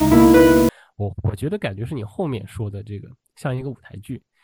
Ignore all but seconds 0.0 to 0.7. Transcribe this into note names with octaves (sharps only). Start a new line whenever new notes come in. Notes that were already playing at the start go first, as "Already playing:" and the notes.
Already playing: C#2 D#4 E4
B2 A#3 E4
B4